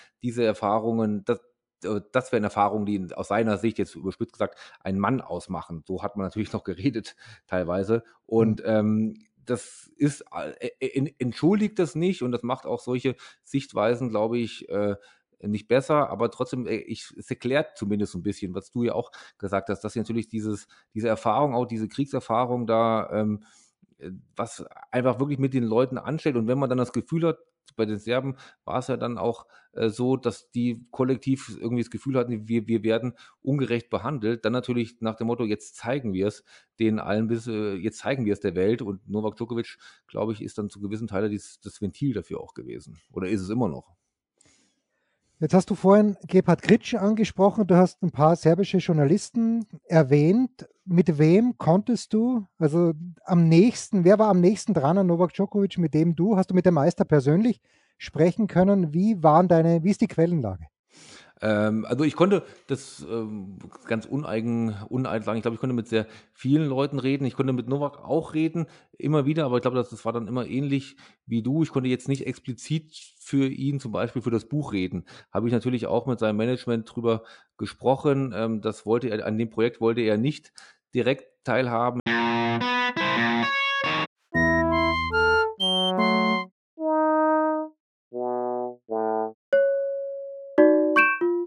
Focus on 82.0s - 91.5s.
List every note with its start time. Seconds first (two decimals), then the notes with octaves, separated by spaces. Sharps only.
82.07 A#2
82.61 B3
82.97 E4 C5
83.17 A#2
83.43 C#5
83.84 D#3 C#5
84.35 A1 E2 E4 A#6
84.70 C6
85.13 A4 F6
85.60 F#3 G7
85.98 A3 C6
86.80 D#4
88.14 B2
88.90 A2
89.53 C#5
90.58 D#4 F#4 D5
90.96 C#6 G6 D7 E7
91.21 F4